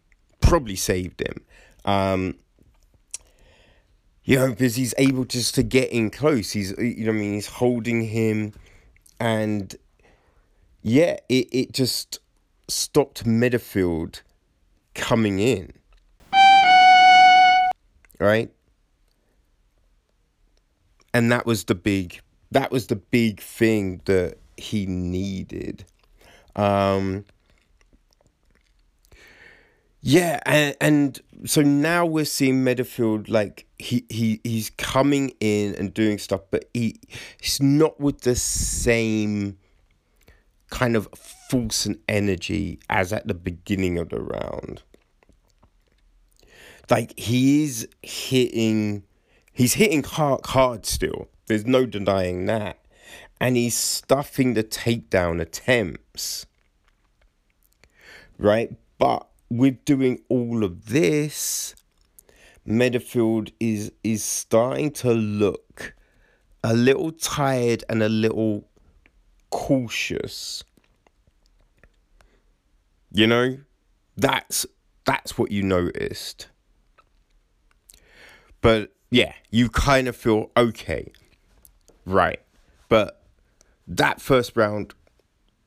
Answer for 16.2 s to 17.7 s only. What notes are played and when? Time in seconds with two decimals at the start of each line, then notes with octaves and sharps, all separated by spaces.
16.35 G5
16.66 F#5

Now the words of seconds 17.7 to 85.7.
right? And that was the big, that was the big thing that he needed. Um, yeah, and, and so now we're seeing Menifield like he, he he's coming in and doing stuff, but he he's not with the same kind of force and energy as at the beginning of the round. Like he is hitting he's hitting hard hard still. There's no denying that. And he's stuffing the takedown attempts. Right? But with doing all of this, Menifield is is starting to look a little tired and a little cautious. You know, that's that's what you noticed. But yeah, you kind of feel okay, right? But that first round